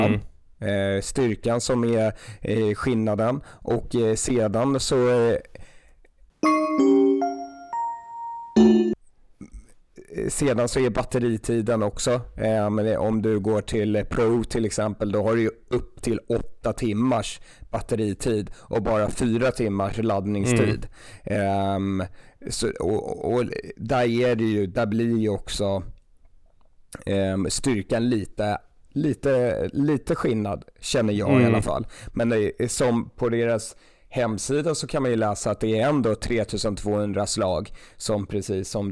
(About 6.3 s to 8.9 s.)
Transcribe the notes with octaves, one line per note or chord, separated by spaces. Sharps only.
D#4 D#5 C#6 C7
C#4 G4
F5
A#5
A3 D#4 F4 F#4